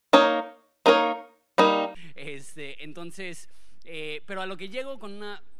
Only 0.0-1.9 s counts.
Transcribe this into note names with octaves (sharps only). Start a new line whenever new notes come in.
A#3 D#4 A#4 C#5
A#3 D#4 A#4 C#5
G3 A#3 D#4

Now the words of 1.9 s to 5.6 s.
Este, entonces, eh, pero a lo que llego con una